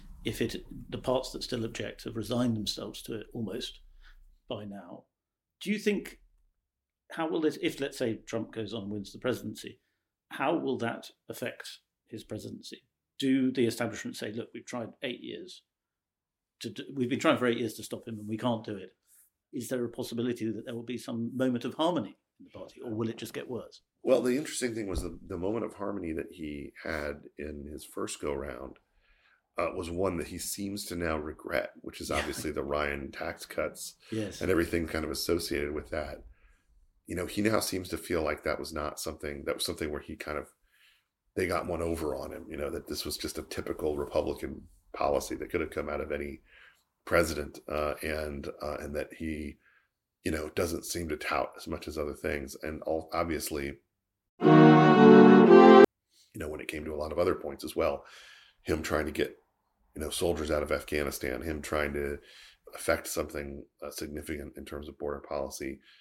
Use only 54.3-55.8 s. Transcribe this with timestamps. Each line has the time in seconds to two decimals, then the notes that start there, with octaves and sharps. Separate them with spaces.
54.44 D#3 F#3 A#3 F#4
54.97 D3 G3 A#3
55.48 F3 A3 C4 G4